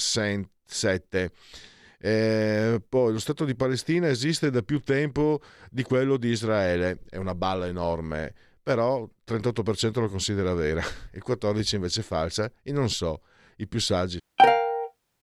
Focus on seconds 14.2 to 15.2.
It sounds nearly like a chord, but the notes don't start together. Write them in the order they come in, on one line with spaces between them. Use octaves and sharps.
G5 A#4 F5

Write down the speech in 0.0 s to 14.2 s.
7. Eh, poi lo Stato di Palestina esiste da più tempo di quello di Israele, è una balla enorme, però il 38% lo considera vera, il 14% invece falsa e non so i più saggi,